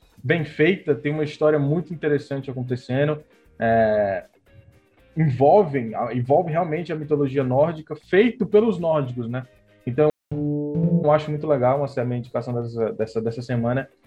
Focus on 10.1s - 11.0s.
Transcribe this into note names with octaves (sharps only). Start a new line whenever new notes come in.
D3
E3
F3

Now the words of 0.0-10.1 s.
bem feita, tem uma história muito interessante acontecendo. É, envolvem, envolve realmente a mitologia nórdica, feito pelos nórdicos, né? Então